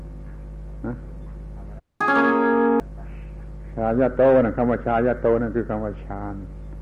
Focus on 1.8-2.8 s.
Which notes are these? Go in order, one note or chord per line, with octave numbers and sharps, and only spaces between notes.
G#4
C#4
A#3